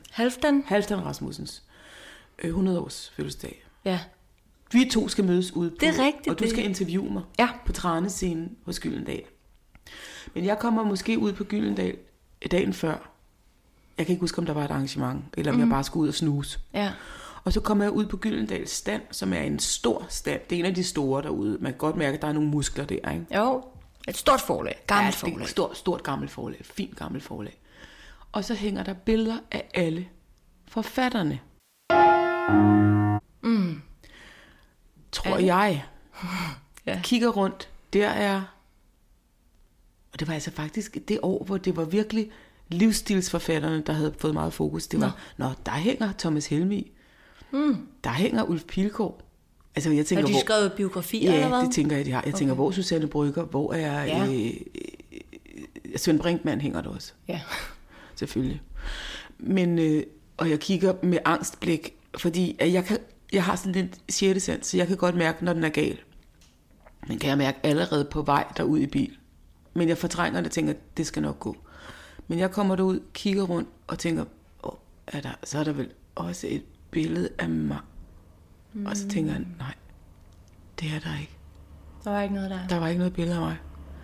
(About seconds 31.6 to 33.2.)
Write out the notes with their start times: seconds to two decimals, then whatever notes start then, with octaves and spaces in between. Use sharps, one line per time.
31.90 F4 E5 G#5
32.48 G#2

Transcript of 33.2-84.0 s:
Mm. Tror Alle? jeg. Ja. Kigger rundt. Der er... Og det var altså faktisk det år, hvor det var virkelig livsstilsforfatterne, der havde fået meget fokus. Det var, nå, nå der hænger Thomas Helmi. Mm. Der hænger Ulf Pilgaard. Altså, jeg tænker, Har de hvor... skrevet biografier, eller Ja, hvad? det tænker jeg, de har. Jeg tænker, hvor Susanne Brygger, hvor er... Ja. Øh, øh, Svend Brinkmann hænger der også Ja. selvfølgelig. Men, øh, og jeg kigger med angstblik, fordi at jeg, kan, jeg har sådan lidt sjette sans, så jeg kan godt mærke, når den er gal. Men kan jeg mærke allerede på vej derud i bil. Men jeg fortrænger det og tænker, det skal nok gå. Men jeg kommer derud, kigger rundt og tænker, Åh, er der, så er der vel også et billede af mig. Mm. Og så tænker jeg, nej, det er der ikke. Der var ikke noget der. Der var ikke noget billede af mig.